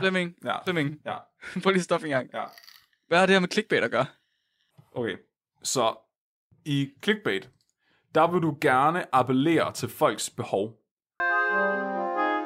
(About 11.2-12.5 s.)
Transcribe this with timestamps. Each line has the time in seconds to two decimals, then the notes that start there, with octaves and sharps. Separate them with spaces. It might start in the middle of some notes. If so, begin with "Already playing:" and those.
Already playing: F4 C5
11.29 G#4
11.51 G3
11.73 C4
11.95 F4
12.16 D#4 G#4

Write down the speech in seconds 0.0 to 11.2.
Flemming, Ja. Flemming. ja, Prøv lige at stoppe en gang. ja. Hvad har det her med clickbait at gøre? Okay, så i clickbait, der vil du gerne appellere til folks behov.